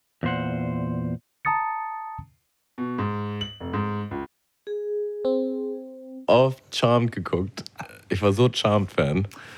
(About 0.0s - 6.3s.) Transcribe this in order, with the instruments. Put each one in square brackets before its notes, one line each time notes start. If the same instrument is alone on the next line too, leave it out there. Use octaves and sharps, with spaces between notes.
[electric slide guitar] E2 A#2 C5 F#5
[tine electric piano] A5 A#5 D#6 A6 C#7
[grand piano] B2
G#2
F#7
F1
G#2
C#2
[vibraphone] G#4
[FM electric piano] C4